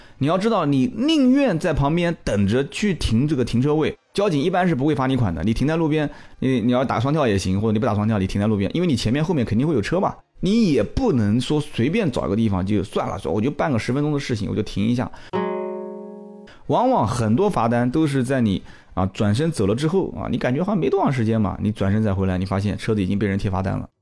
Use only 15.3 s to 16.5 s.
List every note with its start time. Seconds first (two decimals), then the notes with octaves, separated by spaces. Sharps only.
15.33 F#3 G#3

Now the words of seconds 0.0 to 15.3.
你要知道，你宁愿在旁边等着去停这个停车位，交警一般是不会罚你款的。你停在路边，你你要打双跳也行，或者你不打双跳，你停在路边，因为你前面后面肯定会有车嘛。你也不能说随便找一个地方就算了，说我就办个十分钟的事情，我就停一下。